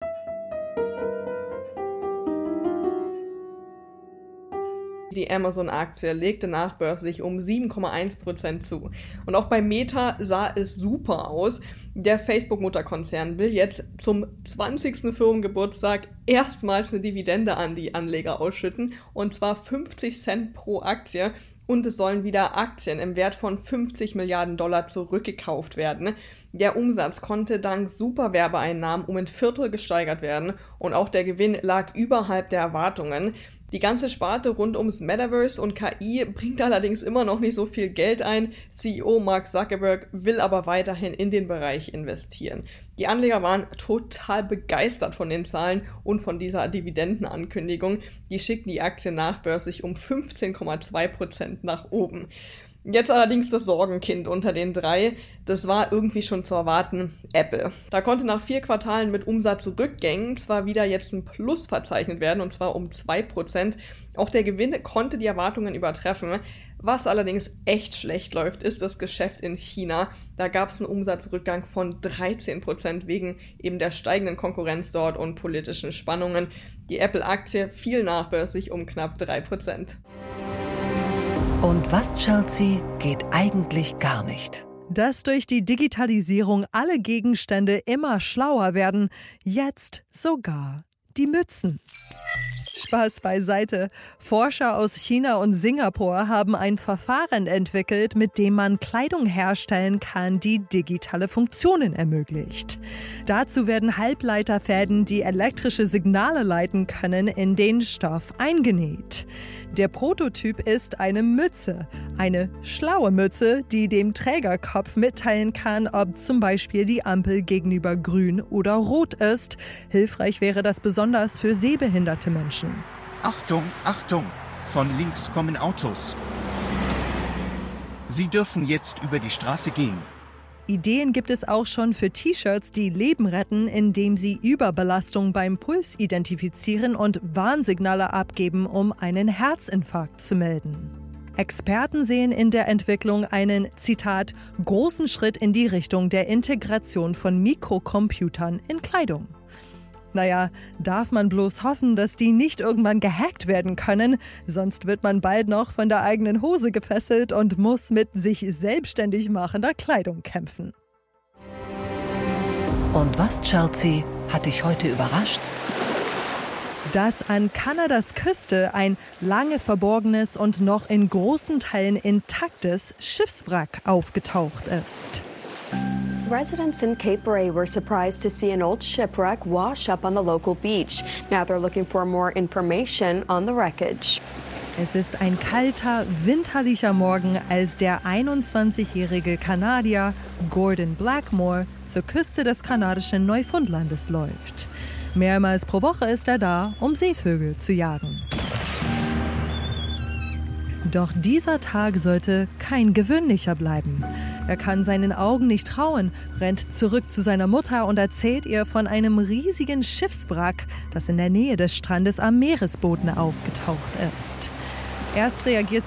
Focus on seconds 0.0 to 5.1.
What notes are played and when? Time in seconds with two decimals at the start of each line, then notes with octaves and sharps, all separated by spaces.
0.02 E5
0.27 E5
0.51 D#5
0.77 A#4
0.97 B4
1.01 A#4
1.27 B4
1.52 C5
1.77 G4
2.02 G4
2.27 D#4
2.45 E4
2.64 F4
2.83 F#4
4.52 G4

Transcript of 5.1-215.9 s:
Die Amazon-Aktie legte nachbörslich um 7,1% zu. Und auch bei Meta sah es super aus. Der Facebook-Mutterkonzern will jetzt zum 20. Firmengeburtstag erstmals eine Dividende an die Anleger ausschütten. Und zwar 50 Cent pro Aktie und es sollen wieder Aktien im Wert von 50 Milliarden Dollar zurückgekauft werden. Der Umsatz konnte dank super Werbeeinnahmen um ein Viertel gesteigert werden und auch der Gewinn lag überhalb der Erwartungen. Die ganze Sparte rund ums Metaverse und KI bringt allerdings immer noch nicht so viel Geld ein. CEO Mark Zuckerberg will aber weiterhin in den Bereich investieren. Die Anleger waren total begeistert von den Zahlen und von dieser Dividendenankündigung. Die schickten die Aktie nachbörslich um 15,2 Prozent nach oben. Jetzt allerdings das Sorgenkind unter den drei. Das war irgendwie schon zu erwarten. Apple. Da konnte nach vier Quartalen mit Umsatzrückgängen zwar wieder jetzt ein Plus verzeichnet werden, und zwar um 2%. Auch der Gewinn konnte die Erwartungen übertreffen. Was allerdings echt schlecht läuft, ist das Geschäft in China. Da gab es einen Umsatzrückgang von 13% wegen eben der steigenden Konkurrenz dort und politischen Spannungen. Die Apple-Aktie fiel nachbörslich um knapp 3%. Und was, Chelsea, geht eigentlich gar nicht? Dass durch die Digitalisierung alle Gegenstände immer schlauer werden, jetzt sogar die Mützen. Spaß beiseite. Forscher aus China und Singapur haben ein Verfahren entwickelt, mit dem man Kleidung herstellen kann, die digitale Funktionen ermöglicht. Dazu werden Halbleiterfäden, die elektrische Signale leiten können, in den Stoff eingenäht. Der Prototyp ist eine Mütze. Eine schlaue Mütze, die dem Trägerkopf mitteilen kann, ob zum Beispiel die Ampel gegenüber grün oder rot ist. Hilfreich wäre das besonders für sehbehinderte Menschen. Achtung, Achtung! Von links kommen Autos. Sie dürfen jetzt über die Straße gehen. Ideen gibt es auch schon für T-Shirts, die Leben retten, indem sie Überbelastung beim Puls identifizieren und Warnsignale abgeben, um einen Herzinfarkt zu melden. Experten sehen in der Entwicklung einen, Zitat, großen Schritt in die Richtung der Integration von Mikrocomputern in Kleidung. Naja, darf man bloß hoffen, dass die nicht irgendwann gehackt werden können, sonst wird man bald noch von der eigenen Hose gefesselt und muss mit sich selbstständig machender Kleidung kämpfen. Und was, Chelsea, hat dich heute überrascht? dass an Kanadas Küste ein lange verborgenes und noch in großen Teilen intaktes Schiffswrack aufgetaucht ist. Residents in Cape Ray were surprised to see an old shipwreck wash up on the local beach. Now they're looking for more information on the wreckage. Es ist ein kalter, winterlicher Morgen, als der 21-jährige Kanadier Gordon Blackmore zur Küste des kanadischen Neufundlandes läuft. Mehrmals pro Woche ist er da, um Seevögel zu jagen. Doch dieser Tag sollte kein gewöhnlicher bleiben. Er kann seinen Augen nicht trauen, rennt zurück zu seiner Mutter und erzählt ihr von einem riesigen Schiffswrack, das in der Nähe des Strandes am Meeresboden aufgetaucht ist. Erst reagiert